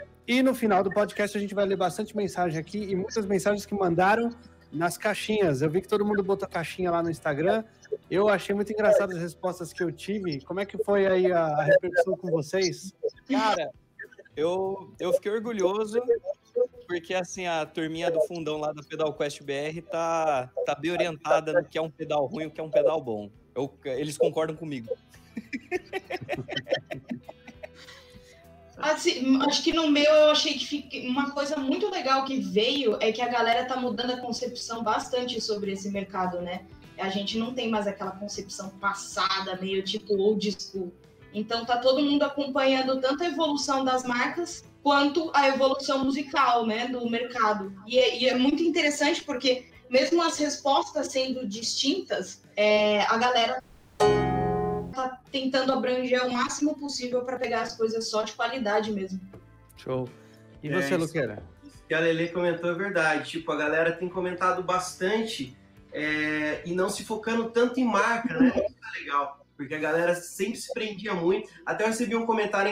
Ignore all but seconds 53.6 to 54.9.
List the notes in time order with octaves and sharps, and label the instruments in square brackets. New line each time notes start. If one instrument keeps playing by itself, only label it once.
[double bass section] C2 F2 [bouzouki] G#3 D#5 F#5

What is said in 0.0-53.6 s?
E no final do podcast a gente vai ler bastante mensagem aqui e muitas mensagens que mandaram nas caixinhas. Eu vi que todo mundo botou caixinha lá no Instagram. Eu achei muito engraçado as respostas que eu tive. Como é que foi aí a, repercussão com vocês? Cara, eu, eu fiquei orgulhoso porque assim a turminha do fundão lá da Pedal Quest BR tá, tá bem orientada no que é um pedal ruim o que é um pedal bom. Eu, eles concordam comigo. Assim, acho que no meu eu achei que fique... uma coisa muito legal que veio é que a galera tá mudando a concepção bastante sobre esse mercado, né? A gente não tem mais aquela concepção passada, meio tipo old school. Então tá todo mundo acompanhando tanto a evolução das marcas quanto a evolução musical, né, do mercado. E é, e é muito interessante porque mesmo as respostas sendo distintas, é, a galera